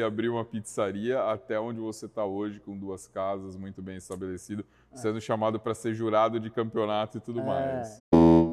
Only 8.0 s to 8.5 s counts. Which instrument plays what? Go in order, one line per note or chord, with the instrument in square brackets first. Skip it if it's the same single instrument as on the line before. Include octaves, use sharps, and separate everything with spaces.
[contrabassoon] E2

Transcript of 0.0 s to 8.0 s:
abrir uma pizzaria até onde você está hoje com duas casas muito bem estabelecido, é. sendo chamado para ser jurado de campeonato e tudo é, mais.